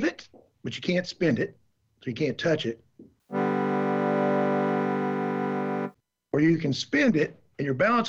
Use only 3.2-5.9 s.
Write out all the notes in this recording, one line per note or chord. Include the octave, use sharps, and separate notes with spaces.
D3 G3 B3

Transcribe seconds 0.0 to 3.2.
it, but you can't spend it, so you can't touch it,